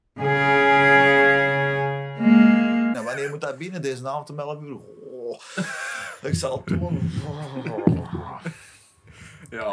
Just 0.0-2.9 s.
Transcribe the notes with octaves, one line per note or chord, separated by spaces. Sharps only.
C#3 G#4
G#3 A#3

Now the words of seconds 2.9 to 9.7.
En wanneer moet dat binnen? Deze avond om 11 uur. Oh, ik zal het doen. Ja.